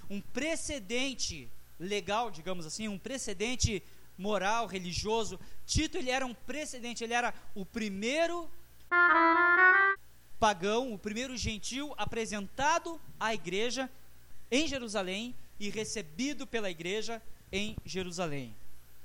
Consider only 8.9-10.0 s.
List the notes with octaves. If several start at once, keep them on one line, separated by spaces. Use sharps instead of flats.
F4
D#4
E4
F4
F#4
G4